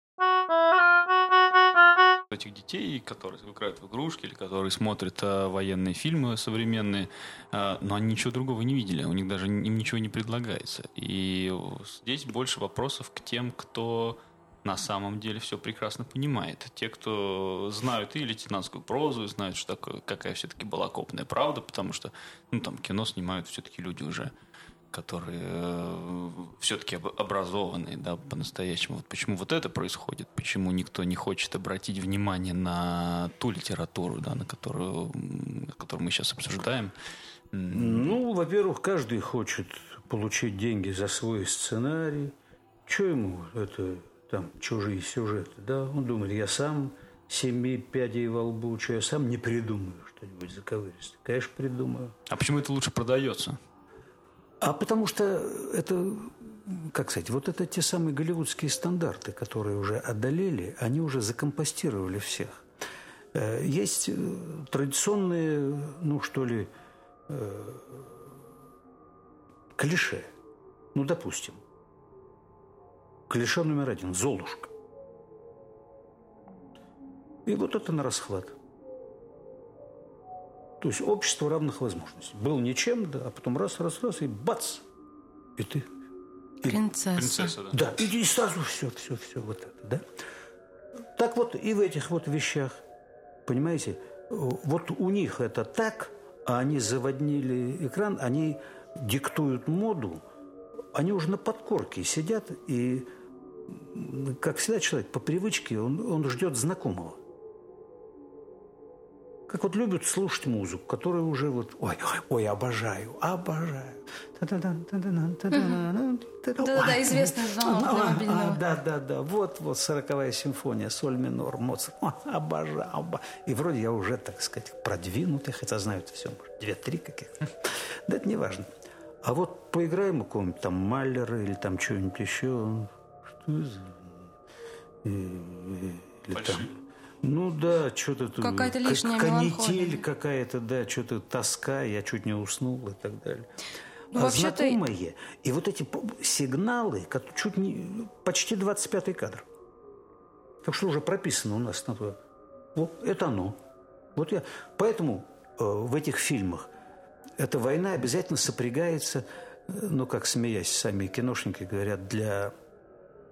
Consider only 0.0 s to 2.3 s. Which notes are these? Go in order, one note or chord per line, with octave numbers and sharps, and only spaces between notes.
F#4
E4
F#4
F4
F#4
F#4
F#4
F4
F#4